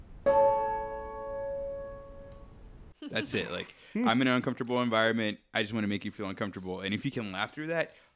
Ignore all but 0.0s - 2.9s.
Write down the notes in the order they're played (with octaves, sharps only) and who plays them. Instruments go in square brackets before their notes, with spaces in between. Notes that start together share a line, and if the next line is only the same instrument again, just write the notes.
[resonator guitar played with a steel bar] F#2 A2 A4 [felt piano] C#5